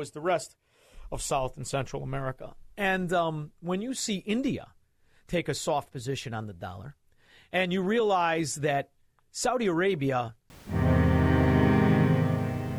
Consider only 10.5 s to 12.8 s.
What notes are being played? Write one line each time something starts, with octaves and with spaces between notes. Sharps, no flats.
E2 G#2 C3 D#3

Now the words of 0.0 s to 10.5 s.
is the rest of South and Central America. And um, when you see India take a soft position on the dollar, and you realize that Saudi Arabia